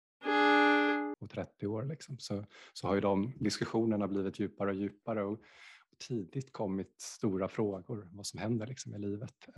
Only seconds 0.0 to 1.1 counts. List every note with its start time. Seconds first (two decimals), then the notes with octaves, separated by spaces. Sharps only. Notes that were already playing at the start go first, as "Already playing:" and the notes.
0.24 D4 G#4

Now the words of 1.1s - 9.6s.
och 30 år. Liksom. Så, så har ju de diskussionerna blivit djupare och djupare och, tidigt kommit stora frågor vad som händer liksom i livet.